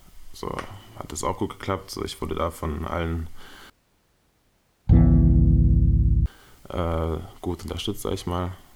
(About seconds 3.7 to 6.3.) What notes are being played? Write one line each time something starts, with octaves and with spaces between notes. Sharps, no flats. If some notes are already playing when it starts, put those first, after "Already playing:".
G#1 C#2 E3 B3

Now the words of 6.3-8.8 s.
äh, gut unterstützt, sag ich mal.